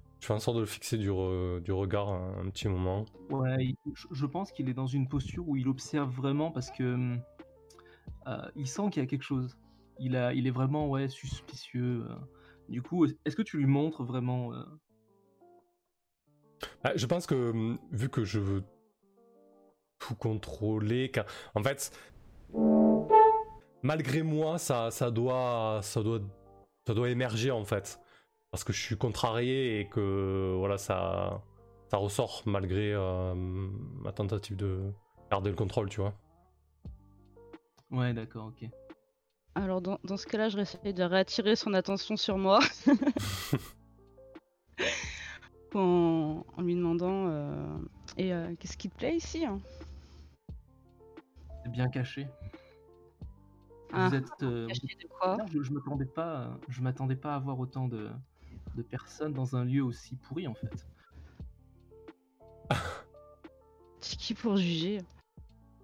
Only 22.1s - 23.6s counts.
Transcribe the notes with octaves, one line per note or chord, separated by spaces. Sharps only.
D#2 D#3 A3
A4